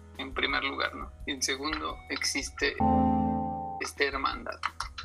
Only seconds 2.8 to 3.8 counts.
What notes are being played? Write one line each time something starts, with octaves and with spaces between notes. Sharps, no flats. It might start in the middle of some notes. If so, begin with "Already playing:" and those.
Already playing: E2 D3 A3 C4 G5 A5